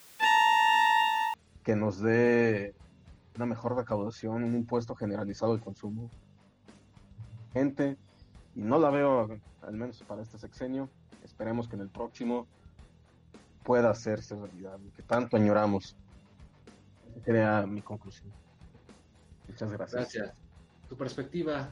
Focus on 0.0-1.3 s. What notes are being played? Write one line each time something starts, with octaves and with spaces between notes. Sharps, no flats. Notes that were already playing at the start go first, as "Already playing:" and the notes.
A5 A#5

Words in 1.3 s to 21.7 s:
que nos dé una mejor recaudación, un impuesto generalizado al consumo. Gente, y no la veo, al menos para este sexenio. Esperemos que en el próximo pueda hacerse realidad, que tanto añoramos. Sería mi conclusión. Muchas gracias. Gracias. Tu perspectiva,